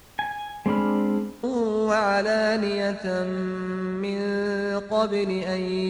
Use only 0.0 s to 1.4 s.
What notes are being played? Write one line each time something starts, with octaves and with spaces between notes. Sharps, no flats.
G#5
G#3 C4 D4 B5 F6